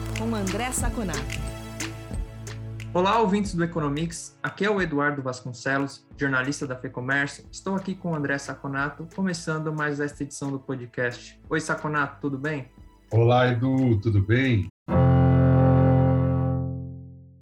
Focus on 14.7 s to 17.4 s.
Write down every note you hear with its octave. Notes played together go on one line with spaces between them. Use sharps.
F2 C3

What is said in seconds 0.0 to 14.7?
com André Saconato. Olá, ouvintes do Economics. Aqui é o Eduardo Vasconcelos, jornalista da FEComércio. Estou aqui com o André Saconato, começando mais esta edição do podcast. Oi, Saconato, tudo bem? Olá, Edu, tudo bem?